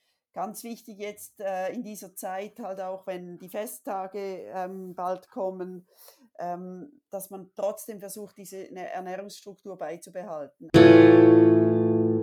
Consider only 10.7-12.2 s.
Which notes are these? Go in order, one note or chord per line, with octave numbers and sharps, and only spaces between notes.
A2 E3 A3 F4 C#5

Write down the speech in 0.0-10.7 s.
Ganz wichtig jetzt äh, in dieser Zeit, halt auch wenn die Festtage ähm, bald kommen, ähm, dass man trotzdem versucht, diese Ernährungsstruktur beizubehalten.